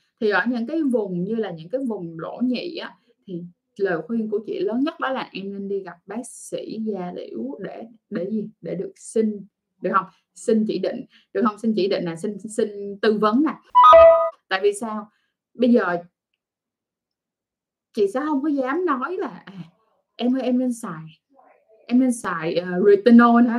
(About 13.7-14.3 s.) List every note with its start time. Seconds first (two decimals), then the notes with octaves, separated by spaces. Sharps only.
13.75 B5
13.84 D#6
13.93 E5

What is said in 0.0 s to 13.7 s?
thì ở những cái vùng như là những cái vùng lỗ nhị á thì lời khuyên của chị lớn nhất đó là em nên đi gặp bác sĩ da liễu để để gì? Để được xin được không? Xin chỉ định được không? Xin chỉ định là xin xin tư vấn nè.